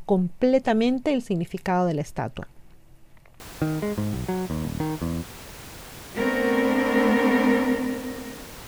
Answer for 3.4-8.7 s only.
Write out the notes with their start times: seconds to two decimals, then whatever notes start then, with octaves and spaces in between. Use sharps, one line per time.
3.62 D#3
3.82 G#3
3.98 G#2
4.13 B1
4.28 F#3
4.50 D#2
4.65 D#1
4.80 D#3
5.02 E2
6.16 A3 B3 C4 D4 A#4